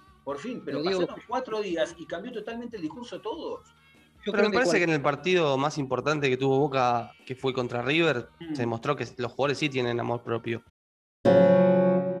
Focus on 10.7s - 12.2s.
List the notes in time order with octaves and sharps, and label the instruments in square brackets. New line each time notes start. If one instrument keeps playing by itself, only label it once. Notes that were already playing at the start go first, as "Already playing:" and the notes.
[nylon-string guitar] C#3 F3 F#3